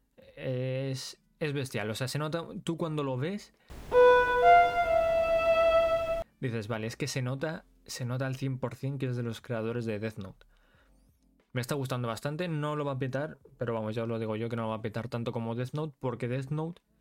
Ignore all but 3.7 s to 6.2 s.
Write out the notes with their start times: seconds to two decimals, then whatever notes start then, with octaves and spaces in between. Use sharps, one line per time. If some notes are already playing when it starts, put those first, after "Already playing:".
3.92 B4
4.43 F5
4.87 E5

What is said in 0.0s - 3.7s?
Es, es bestial, o sea, se nota, tú cuando lo ves,